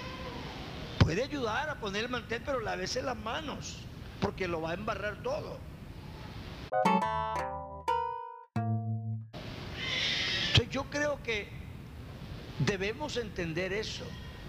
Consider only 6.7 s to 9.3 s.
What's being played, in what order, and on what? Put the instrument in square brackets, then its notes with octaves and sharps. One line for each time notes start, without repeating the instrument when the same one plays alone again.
[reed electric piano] C5 D#5 F#5
[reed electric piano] F#3 G#3 C#5 [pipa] A#3 C#4 A4
[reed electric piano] D#2 B5 [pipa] A3
[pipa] C3 G3
A#4 B4
[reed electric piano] A2 [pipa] A#3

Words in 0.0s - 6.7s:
puede ayudar a poner el mantel, pero lávese las manos, porque lo va a embarrar todo.